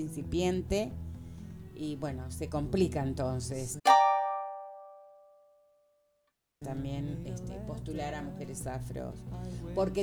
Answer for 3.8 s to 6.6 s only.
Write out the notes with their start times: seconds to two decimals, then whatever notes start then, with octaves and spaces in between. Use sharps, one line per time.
3.85 D5 G5 A#5 D6